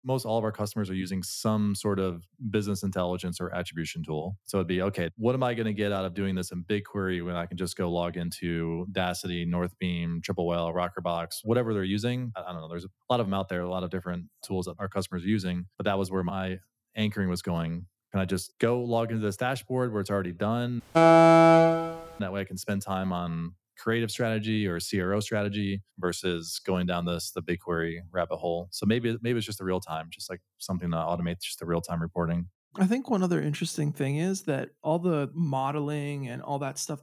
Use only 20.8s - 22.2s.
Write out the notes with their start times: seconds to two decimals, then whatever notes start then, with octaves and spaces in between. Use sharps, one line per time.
20.96 E3